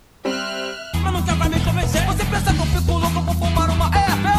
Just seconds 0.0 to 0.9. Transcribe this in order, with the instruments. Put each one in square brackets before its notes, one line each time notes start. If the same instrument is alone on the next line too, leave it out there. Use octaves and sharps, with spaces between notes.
[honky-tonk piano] G3 C4 [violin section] E5 F6 F#6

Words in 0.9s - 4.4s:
mas quer pra me convencer. Você pensa que eu fico louco por fumar uma é?